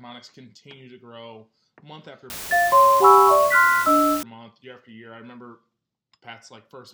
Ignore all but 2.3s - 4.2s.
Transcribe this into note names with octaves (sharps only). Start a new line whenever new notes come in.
F5 A6
C#5 C6
G4 F#5 G#5 B5 C#6 E6
D5 E5 C#6
C6 F6 F#6 B6
D4 D#5 E6